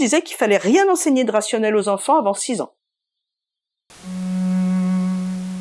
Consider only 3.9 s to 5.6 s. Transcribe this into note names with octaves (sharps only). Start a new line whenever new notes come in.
F#3